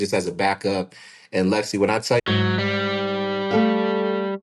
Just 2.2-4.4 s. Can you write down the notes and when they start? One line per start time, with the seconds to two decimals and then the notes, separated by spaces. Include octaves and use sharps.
2.28 G#2 F#3
2.59 G3
3.51 A3 A4 F5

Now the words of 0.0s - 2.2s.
just as a backup. And Lexi, when I tell